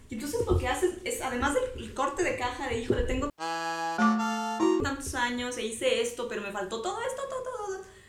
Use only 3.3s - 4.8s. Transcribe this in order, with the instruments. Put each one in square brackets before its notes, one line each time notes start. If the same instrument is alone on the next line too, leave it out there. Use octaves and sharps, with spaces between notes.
[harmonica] E3 G#5
[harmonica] F#3 A4 [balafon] A3 D6
[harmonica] A4 F5
[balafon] E4 F#4 [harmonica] A#5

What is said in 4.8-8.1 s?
tantos años e hice esto, pero me faltó todo esto, todo, todo,